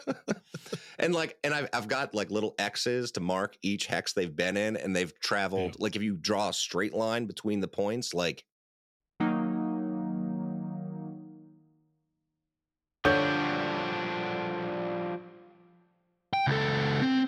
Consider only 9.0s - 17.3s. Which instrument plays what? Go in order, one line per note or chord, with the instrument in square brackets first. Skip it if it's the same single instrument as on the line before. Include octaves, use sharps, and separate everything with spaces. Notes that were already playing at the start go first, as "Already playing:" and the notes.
[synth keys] D#3 F#3 A#3 D#4
[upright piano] D3 C#5 G6 [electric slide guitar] F3 G3 D4
[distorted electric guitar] G5
C#2 A4
C4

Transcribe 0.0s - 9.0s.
and like, and I've I've got like little X's to mark each hex they've been in, and they've traveled. Like, if you draw a straight line between the points, like.